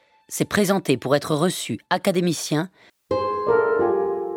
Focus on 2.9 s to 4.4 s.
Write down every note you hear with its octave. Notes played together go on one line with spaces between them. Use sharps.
G#4 C5
A4 A#4 D5
F4 G4 G#5